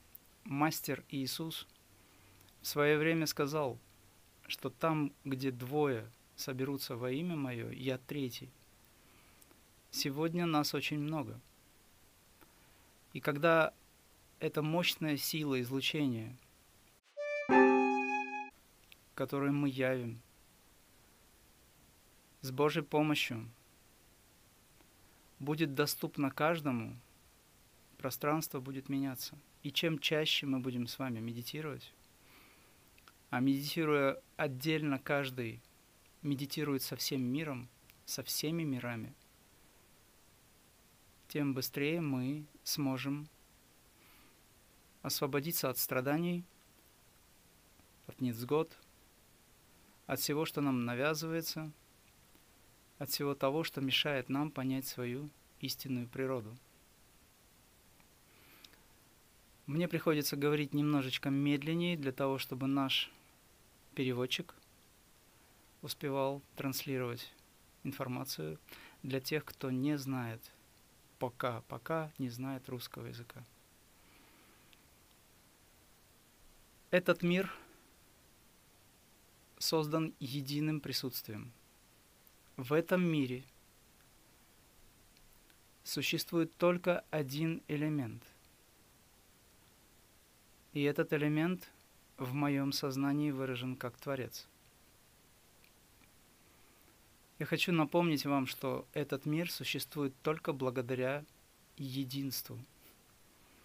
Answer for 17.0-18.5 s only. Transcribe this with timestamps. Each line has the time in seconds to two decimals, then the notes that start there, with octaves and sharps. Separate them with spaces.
17.17 D5
17.49 C4 G4 G#5 A5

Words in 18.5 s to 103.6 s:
которую мы явим, с Божьей помощью будет доступна каждому, пространство будет меняться. И чем чаще мы будем с вами медитировать, а медитируя отдельно каждый медитирует со всем миром, со всеми мирами, тем быстрее мы сможем освободиться от страданий, от невзгод, от всего, что нам навязывается, от всего того, что мешает нам понять свою истинную природу. Мне приходится говорить немножечко медленнее для того, чтобы наш переводчик успевал транслировать информацию для тех, кто не знает, пока, пока не знает русского языка. Этот мир создан единым присутствием. В этом мире существует только один элемент. И этот элемент в моем сознании выражен как Творец. Я хочу напомнить вам, что этот мир существует только благодаря единству.